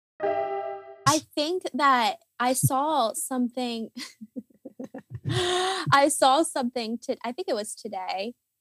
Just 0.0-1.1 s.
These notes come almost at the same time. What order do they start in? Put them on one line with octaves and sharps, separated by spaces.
D#5 G4 E5